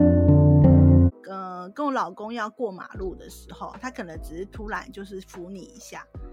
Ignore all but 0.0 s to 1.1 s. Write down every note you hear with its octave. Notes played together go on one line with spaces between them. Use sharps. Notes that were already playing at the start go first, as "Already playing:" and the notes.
Already playing: F2 D4
D3
F2 C4